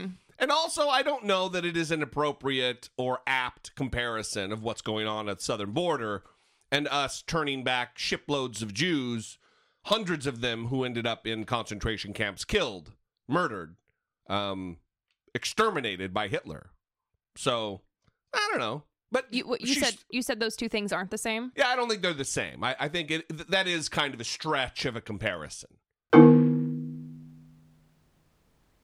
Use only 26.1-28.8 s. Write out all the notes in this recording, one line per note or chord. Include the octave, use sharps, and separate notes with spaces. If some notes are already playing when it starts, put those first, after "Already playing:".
D#3 B3 D#4 E4 A#4